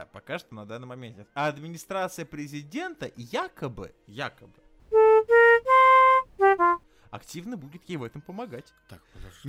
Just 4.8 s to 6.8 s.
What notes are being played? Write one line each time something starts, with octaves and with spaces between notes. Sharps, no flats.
A4
A#4
C5
G4
F4